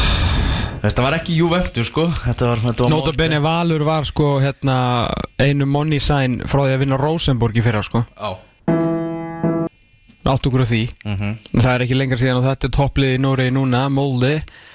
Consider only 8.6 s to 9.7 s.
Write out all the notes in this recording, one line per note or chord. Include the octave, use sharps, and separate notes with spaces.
E3
E3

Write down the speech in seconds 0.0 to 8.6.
Þetta var ekki Juventus sko. Þetta var, þetta var Nota Bene Valur var sko hérna einu money sign frá því að vinna Rosenborg í fyrra sko.